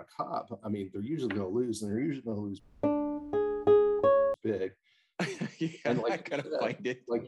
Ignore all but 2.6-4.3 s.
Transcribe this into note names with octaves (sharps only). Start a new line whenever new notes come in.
D4
G#4
G#4
C#5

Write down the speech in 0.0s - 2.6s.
a cop i mean they're usually going to lose and they're usually going to lose